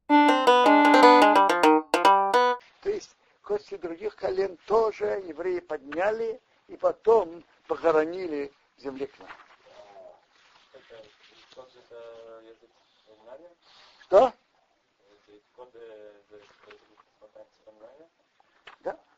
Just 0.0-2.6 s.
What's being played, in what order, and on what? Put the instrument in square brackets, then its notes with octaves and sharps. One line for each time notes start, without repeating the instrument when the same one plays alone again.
[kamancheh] D4
[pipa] C4
B3
[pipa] G#3 [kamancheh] D4
[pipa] G#3
C4
B3
G#3
G3
F3
D#3
F3
G3
B3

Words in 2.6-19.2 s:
То есть кости других колен тоже евреи подняли, и потом похоронили в земле к нам. Что? Да,